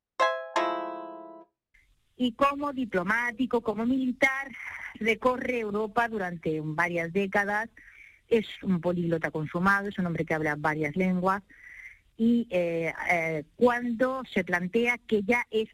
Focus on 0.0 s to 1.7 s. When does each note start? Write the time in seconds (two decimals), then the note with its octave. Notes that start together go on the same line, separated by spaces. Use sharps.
0.20 C5 E5 G#5
0.56 F3 G#3 A3 E4